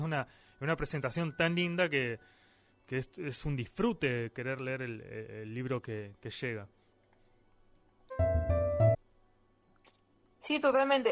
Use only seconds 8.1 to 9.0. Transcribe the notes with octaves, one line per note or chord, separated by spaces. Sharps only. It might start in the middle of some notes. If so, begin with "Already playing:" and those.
Already playing: C5
F2 E5
E2
F2 D5
A2 E5